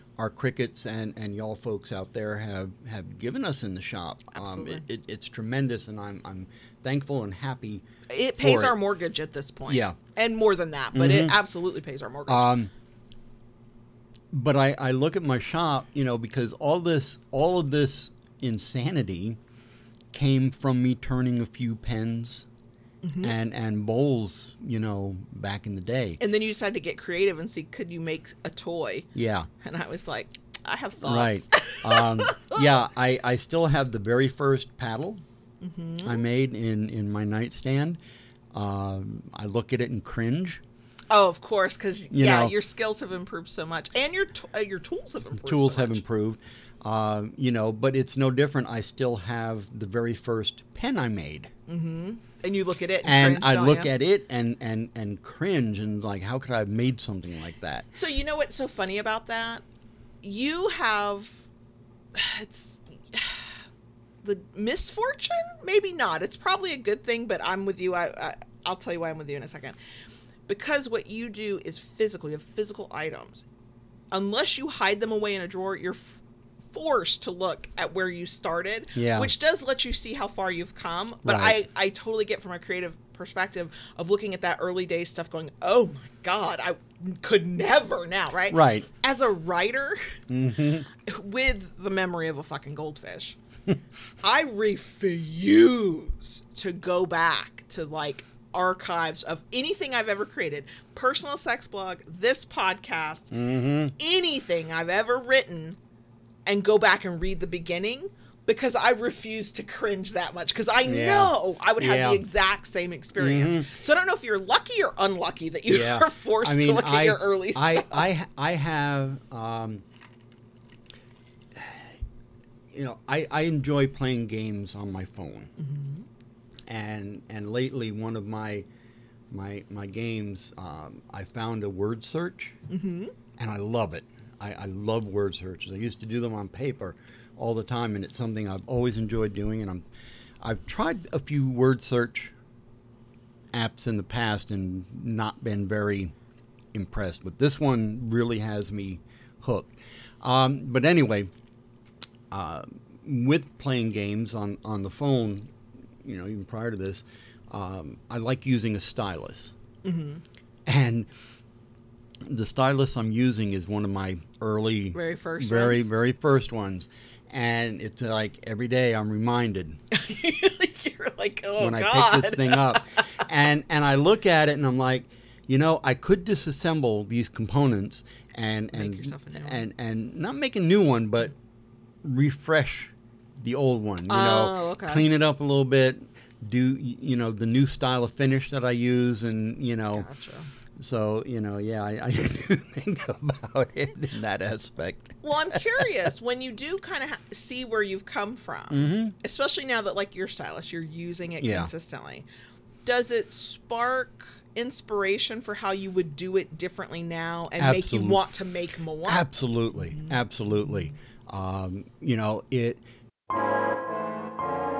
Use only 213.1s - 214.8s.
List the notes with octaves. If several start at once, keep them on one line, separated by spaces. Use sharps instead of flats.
G#2 F3 A#3 C#4 E4 C6
G#2 E3 A3
F2 D3 F3 A#3 C#4 C6